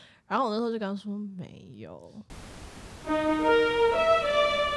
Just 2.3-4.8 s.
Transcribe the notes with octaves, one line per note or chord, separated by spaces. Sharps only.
D#4
A#4
E5
D5